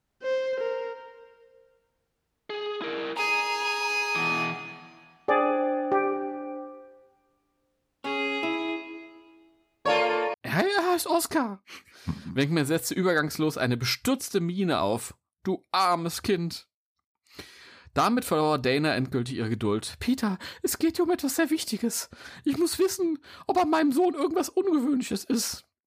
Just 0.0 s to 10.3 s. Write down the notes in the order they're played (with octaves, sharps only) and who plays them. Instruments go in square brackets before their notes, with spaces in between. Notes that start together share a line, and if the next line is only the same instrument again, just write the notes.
[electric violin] C5
A#4
[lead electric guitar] G#4
E4 A#4
[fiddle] G#4 D#6 [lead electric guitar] A#5
[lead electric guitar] B2 E3
[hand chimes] D4 C5 G5 [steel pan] G#4 D5
[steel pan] G4
[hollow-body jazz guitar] C#4 [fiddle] G#4
[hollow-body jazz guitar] E4
[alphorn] A#3 [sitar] F4 A4 C#5 [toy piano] D5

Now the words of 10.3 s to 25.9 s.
Ja, er heißt Oscar. Wenkman setzte übergangslos eine bestürzte Miene auf. Du armes Kind. Damit verlor Dana endgültig ihre Geduld. Peter, es geht hier um etwas sehr Wichtiges. Ich muss wissen, ob an meinem Sohn irgendwas Ungewöhnliches ist.